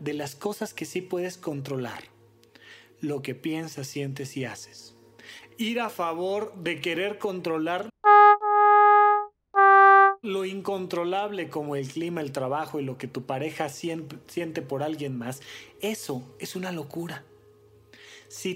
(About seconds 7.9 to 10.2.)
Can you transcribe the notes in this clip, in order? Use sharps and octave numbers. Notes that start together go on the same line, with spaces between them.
G#4
G#4
G4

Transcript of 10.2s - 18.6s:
lo incontrolable como el clima, el trabajo y lo que tu pareja siente por alguien más. Eso es una locura. Si